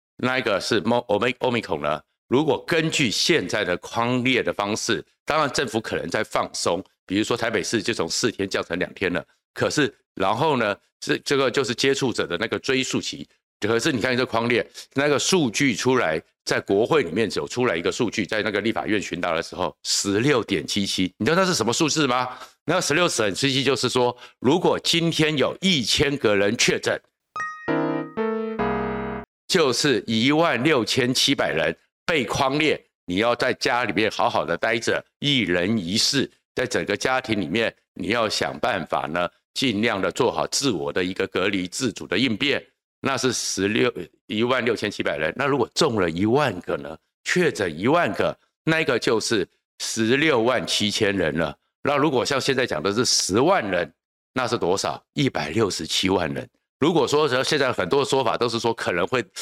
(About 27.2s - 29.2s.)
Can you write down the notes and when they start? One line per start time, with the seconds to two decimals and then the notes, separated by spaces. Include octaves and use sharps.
27.36 D#6 A#6
27.68 D#3 C4 D4 E4 A#4
28.17 A3 A4 A#4
28.59 C2 A#3 G#4 F5 B5